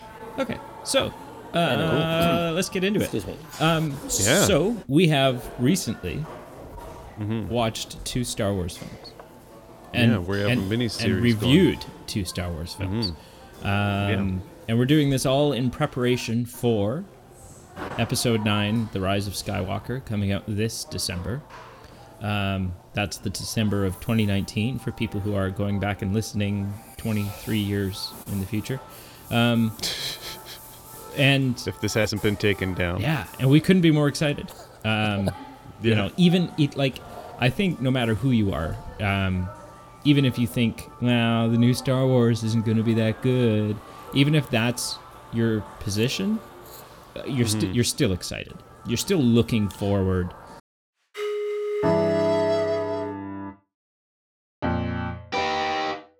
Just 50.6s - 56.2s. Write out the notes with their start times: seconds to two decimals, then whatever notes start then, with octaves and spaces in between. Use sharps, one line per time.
51.16 G#4
51.83 G2 E3 D4 E5
54.62 F2 A#2
55.34 D#4 G4 B4